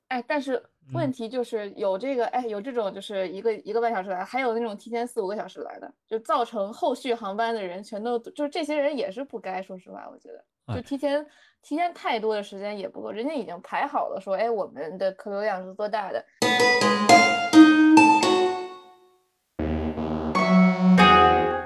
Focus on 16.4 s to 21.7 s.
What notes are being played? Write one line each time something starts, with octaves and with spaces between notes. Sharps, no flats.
B3
B4
G#3
F5
D#4
A5
F#4
D#2
D#2
F#3 E5 C#6
E2 C4 F#4 G#4